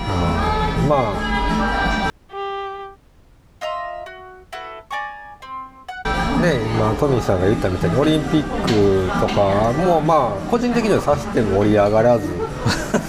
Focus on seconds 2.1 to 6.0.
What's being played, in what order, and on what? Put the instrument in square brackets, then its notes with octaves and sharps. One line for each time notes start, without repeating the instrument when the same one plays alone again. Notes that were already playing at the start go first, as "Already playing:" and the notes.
[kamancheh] G4
[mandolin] F4 D#5 E5 A#5
F#4
E4 F#4 A4 B4
D5 G#5 A#5 C#6
C4
F#5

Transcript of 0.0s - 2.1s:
あーまあ